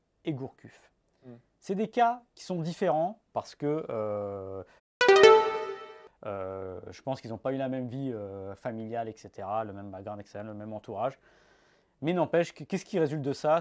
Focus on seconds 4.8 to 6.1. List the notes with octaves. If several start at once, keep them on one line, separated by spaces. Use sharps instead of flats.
B4
G4
D#5
A4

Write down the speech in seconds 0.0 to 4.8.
et Gourcuff. Mm. C'est des cas qui sont différents parce que euh,